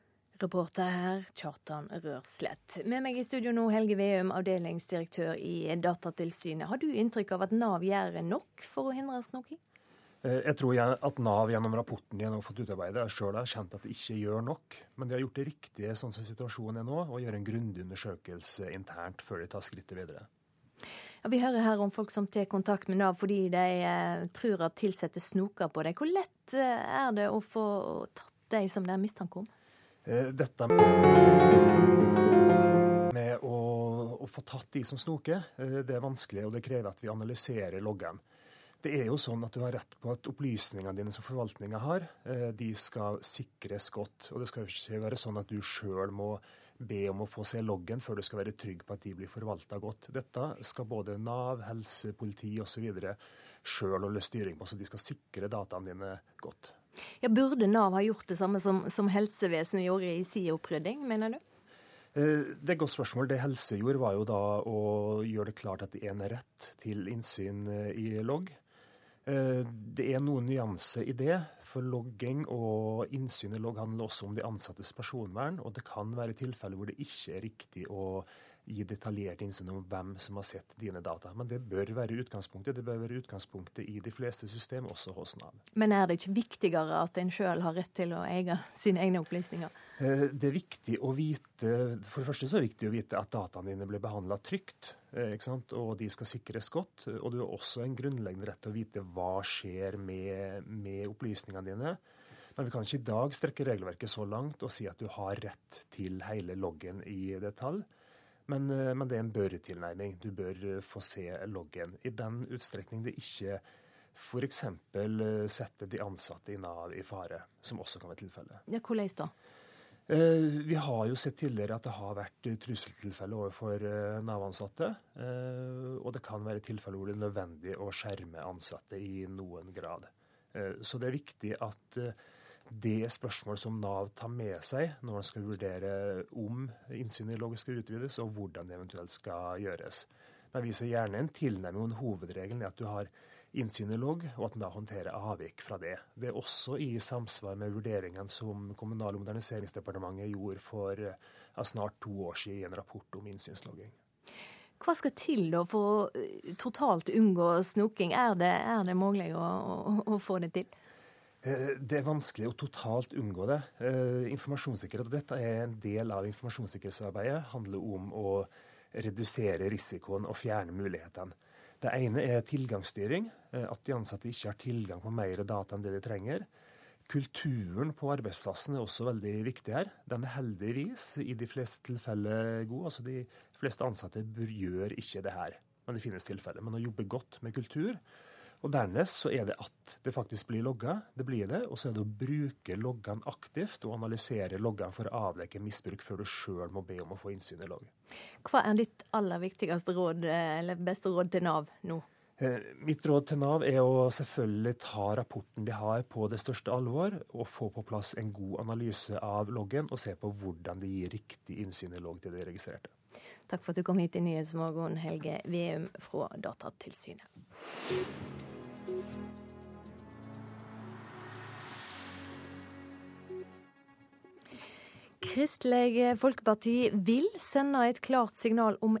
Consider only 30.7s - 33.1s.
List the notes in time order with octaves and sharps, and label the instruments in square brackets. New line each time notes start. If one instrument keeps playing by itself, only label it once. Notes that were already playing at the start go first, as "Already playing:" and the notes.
Already playing: [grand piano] F3 A4
F#2 G#4
D3 F#4
F4
F3
F#4
G#2 F4
F#4
F3
G#2
F#4
G#2
F4
F3 F4
F3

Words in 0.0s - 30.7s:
Reporter her, Kjartan Rørslett. Med meg i studio nå, Helge Veum, avdelingsdirektør i Datatilsynet. Har du inntrykk av at Nav gjør nok for å hindre snoking? Eh, jeg tror at Nav gjennom rapporten de har fått utarbeidet, sjøl har kjent at de ikke gjør nok. Men de har gjort det riktige sånn som situasjonen er nå, og gjør en grundig undersøkelse internt før de tar skrittet videre. Ja, vi hører her om folk som tar kontakt med Nav fordi de eh, tror at ansatte snoker på dem. Hvor lett eh, er det å få tatt de som det er mistanke om? Dette